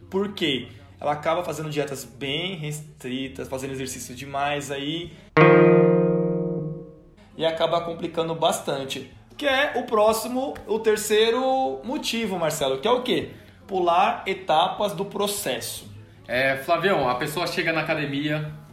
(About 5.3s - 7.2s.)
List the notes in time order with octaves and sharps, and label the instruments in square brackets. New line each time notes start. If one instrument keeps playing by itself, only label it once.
[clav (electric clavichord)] D#3 F3